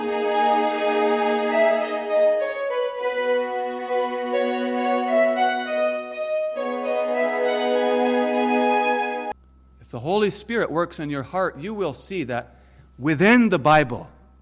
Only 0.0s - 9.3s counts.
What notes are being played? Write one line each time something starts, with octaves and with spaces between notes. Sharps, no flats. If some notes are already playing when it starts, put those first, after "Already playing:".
Already playing: A#3 D#4 G#4
G#5
G#5
G#5
E5
D#5
D#5
C#5
B4
B3 F#4 B4
B4
C#5
C#5
E5
F#5
D#5
D#5
B3 D#4 G#4 C#5
D#5
E5
F#5
G#5
G#5
G#5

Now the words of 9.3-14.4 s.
if the Holy Spirit works in your heart, you will see that within the Bible,